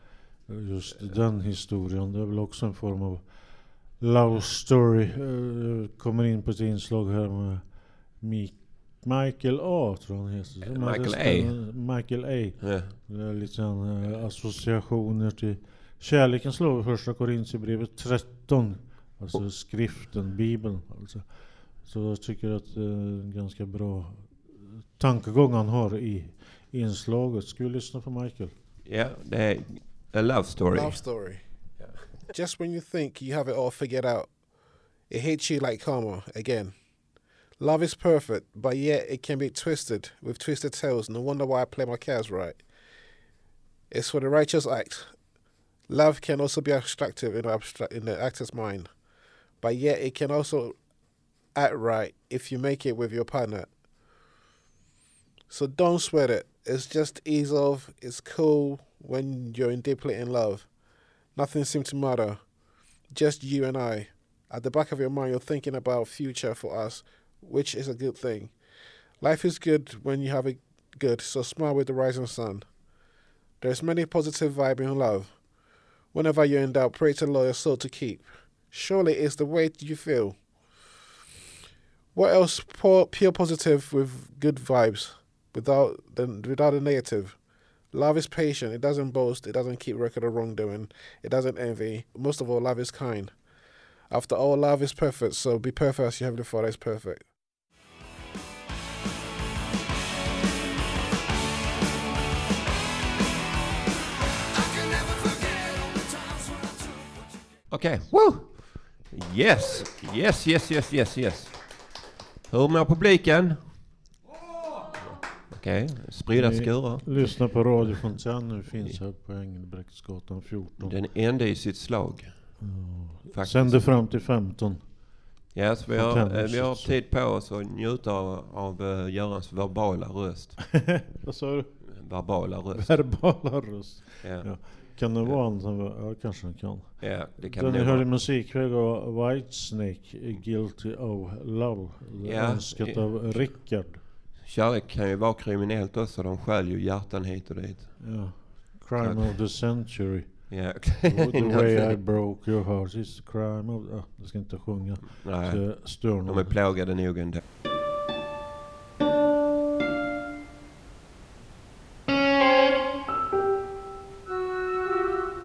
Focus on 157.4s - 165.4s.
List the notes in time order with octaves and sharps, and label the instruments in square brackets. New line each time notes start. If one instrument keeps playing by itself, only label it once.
[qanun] D5
A5
D4
F5
[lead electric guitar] C#4
[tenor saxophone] C4
[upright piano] E6
G4
[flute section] F#4 E6 F#6
[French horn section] F4 G4